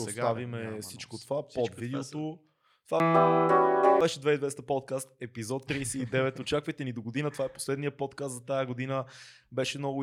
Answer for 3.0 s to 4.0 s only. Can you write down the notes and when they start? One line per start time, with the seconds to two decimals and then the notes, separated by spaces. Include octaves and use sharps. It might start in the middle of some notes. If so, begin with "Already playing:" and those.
Already playing: E3
3.14 B3 E4 G4 D5
3.49 G3 C#4 F#4
3.83 G3 C#4 F#4